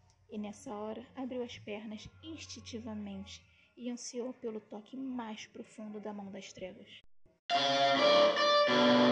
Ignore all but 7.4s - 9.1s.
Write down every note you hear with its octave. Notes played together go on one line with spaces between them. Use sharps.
C#4 F5
A2 D5
D5
B2 D3